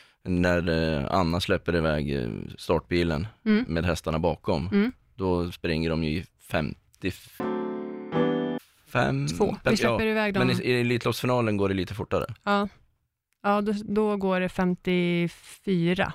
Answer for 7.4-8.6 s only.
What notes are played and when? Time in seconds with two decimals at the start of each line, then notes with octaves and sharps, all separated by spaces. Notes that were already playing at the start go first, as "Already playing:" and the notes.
Already playing: D3 F#3 A3 C4
8.12 E3 G3 B3 D4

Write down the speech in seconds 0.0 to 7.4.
När eh, Anna släpper iväg eh, startbilen Mm. med hästarna bakom, Mm. Då springer de ju i 50